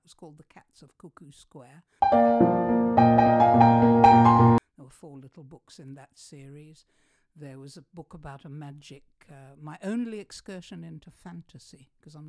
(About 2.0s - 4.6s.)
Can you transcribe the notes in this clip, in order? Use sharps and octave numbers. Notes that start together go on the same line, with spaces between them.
G5
A#3 D5 F5
F3
A#3
A#2 D#5 G5
D#5 G5
A#3
F5 G#5
A#2
G5 A#5
A#3
G5 A#5
A#2
G#5 C6
A#2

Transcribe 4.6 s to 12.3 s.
There were four little books in that series. There was a book about a magic, uh, my only excursion into fantasy, because I'm